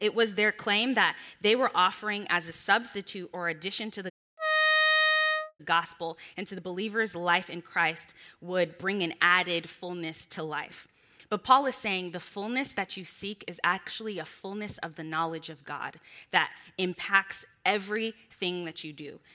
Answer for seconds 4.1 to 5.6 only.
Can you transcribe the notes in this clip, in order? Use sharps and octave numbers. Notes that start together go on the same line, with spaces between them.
D#5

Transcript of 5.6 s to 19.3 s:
gospel and to the believer's life in Christ would bring an added fullness to life. But Paul is saying the fullness that you seek is actually a fullness of the knowledge of God that impacts everything that you do.